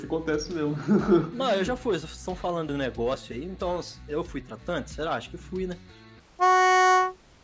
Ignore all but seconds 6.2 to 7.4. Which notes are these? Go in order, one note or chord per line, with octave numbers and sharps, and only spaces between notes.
F#4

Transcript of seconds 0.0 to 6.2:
que acontece mesmo. Não, eu já fui, vocês estão falando de negócio aí, então eu fui tratante? Será? Acho que fui, né?